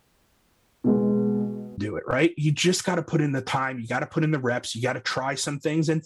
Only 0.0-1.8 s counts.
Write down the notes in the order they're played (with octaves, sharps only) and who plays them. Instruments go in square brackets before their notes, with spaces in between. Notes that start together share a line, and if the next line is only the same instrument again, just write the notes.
[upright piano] B2 G#3 B3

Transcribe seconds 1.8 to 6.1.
do it, right? You just got to put in the time, you got to put in the reps, you got to try some things and